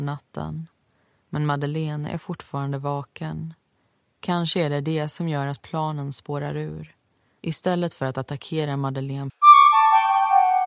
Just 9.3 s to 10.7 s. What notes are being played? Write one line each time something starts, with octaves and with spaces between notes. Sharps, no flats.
D6
C#6
A5
G5
G5
F#5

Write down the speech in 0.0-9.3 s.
natten. Men Madeleine är fortfarande vaken. Kanske är det det som gör att planen spårar ur. Istället för att attackera Madeleine